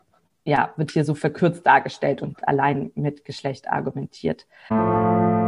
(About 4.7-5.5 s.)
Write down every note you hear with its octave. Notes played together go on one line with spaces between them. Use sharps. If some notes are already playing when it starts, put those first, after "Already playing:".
Already playing: A2 A3
F3
F3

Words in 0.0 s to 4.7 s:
ja, wird hier so verkürzt dargestellt und allein mit Geschlecht argumentiert.